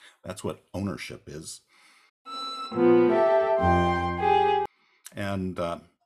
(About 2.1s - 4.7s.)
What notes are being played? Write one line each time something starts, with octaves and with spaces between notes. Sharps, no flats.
E6
A#2 F3 B3
G4 A4 E5
F2 G5 C6
G4 G#4